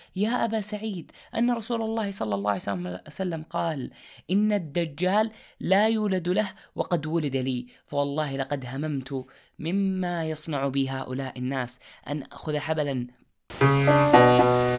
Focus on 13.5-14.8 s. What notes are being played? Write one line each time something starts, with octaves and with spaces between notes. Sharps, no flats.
C#3
D4
B2
B2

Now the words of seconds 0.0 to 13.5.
يا أبا سعيد أن رسول الله صلى الله عليه وسلم قال إن الدجال لا يولد له وقد ولد لي. فوالله لقد هممت مما يصنع بي هؤلاء الناس أن أخذ حبلا